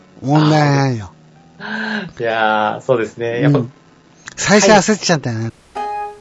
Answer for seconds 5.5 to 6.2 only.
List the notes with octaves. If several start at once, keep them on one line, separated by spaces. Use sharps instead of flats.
G#4 D#5 G#5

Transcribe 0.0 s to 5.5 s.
問題ないよ。いやー、そうですね。やっぱ、うん最初焦っちゃったよね。